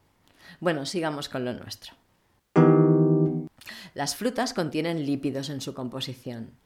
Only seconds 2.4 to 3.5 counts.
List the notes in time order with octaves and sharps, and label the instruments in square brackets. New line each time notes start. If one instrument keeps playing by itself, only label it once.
[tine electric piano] D#3 E3 B3 D#4 G4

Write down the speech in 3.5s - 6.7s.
Las frutas contienen lípidos en su composición,